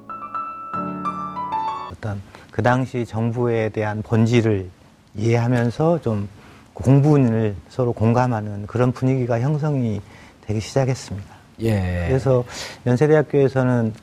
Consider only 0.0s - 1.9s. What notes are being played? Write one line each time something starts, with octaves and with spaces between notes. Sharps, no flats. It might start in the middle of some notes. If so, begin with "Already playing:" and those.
Already playing: A1 A2 G#3 C#4 C#6
E6
D6
E6
F#2 D3 A3 D4 E6
D6
B5
A5
C#6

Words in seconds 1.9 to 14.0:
어떤 그 당시 정부에 대한 본질을 이해하면서 좀 공분을 서로 공감하는 그런 분위기가 형성이 되기 시작했습니다. 예. 그래서 연세대학교에서는